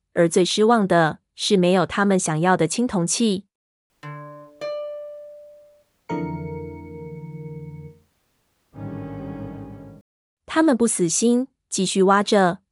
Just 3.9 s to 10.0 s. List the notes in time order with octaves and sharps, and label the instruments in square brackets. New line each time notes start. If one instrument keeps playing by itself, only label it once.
[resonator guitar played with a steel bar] D3
D5
[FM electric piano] F2 D3 E3 A3 A#4 C#7
[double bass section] A1 G#2 D3 D#3 G3 C#4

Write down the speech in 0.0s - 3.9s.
而最失望的是，没有他们想要的青铜器。